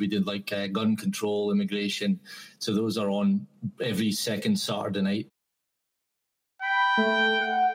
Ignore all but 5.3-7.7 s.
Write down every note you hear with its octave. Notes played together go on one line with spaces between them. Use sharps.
G5 B5
A3
F#5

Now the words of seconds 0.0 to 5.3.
We did like uh, gun control, immigration. So those are on every second Saturday night.